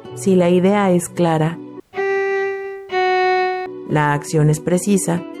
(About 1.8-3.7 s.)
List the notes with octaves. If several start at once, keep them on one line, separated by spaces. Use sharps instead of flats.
G4
F#4